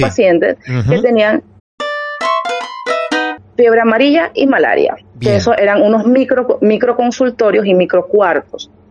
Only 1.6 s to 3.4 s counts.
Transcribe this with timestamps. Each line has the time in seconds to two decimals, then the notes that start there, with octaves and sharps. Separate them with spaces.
1.80 D5
2.21 E5 C6 C#6
2.45 B4 F5
2.61 B5 C6
2.86 B4 D#5 E5
3.12 D#4 B4 D#5 F#5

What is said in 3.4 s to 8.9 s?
fiebre amarilla y malaria. Bien. Que eso eran unos micro, micro consultorios y micro cuartos.